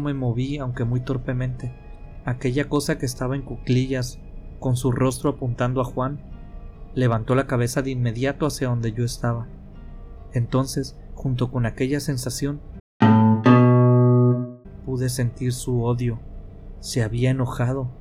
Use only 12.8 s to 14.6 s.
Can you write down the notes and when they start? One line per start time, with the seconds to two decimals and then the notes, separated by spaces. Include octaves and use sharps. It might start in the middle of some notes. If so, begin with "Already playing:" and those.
13.02 A2
13.46 B2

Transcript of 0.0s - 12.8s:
me moví, aunque muy torpemente. Aquella cosa que estaba en cuclillas, con su rostro apuntando a Juan, levantó la cabeza de inmediato hacia donde yo estaba. Entonces, junto con aquella sensación,